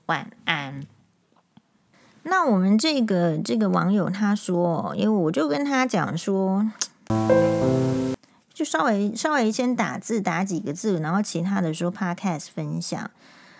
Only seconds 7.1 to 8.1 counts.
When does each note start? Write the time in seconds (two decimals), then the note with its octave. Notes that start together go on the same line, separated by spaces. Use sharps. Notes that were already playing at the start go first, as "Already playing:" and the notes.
Already playing: A2
7.29 E3 C5
7.61 C3
7.93 C3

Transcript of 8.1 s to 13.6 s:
就稍微稍微先打字打几个字，然后其他的说 Podcast 分享。